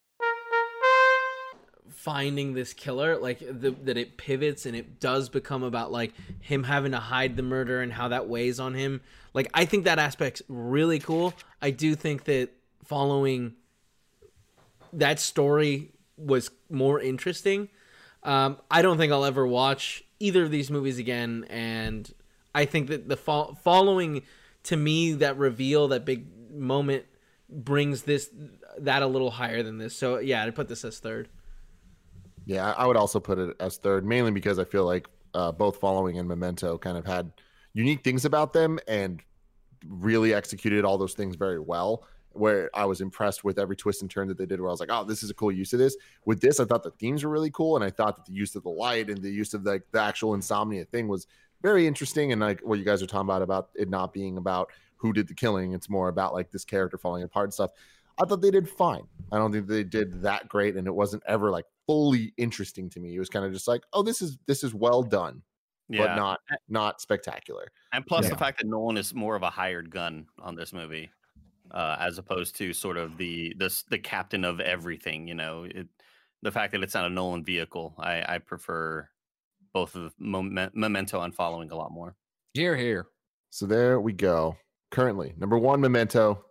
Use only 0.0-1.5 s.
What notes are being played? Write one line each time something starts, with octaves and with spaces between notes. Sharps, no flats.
A#4
A#4
C5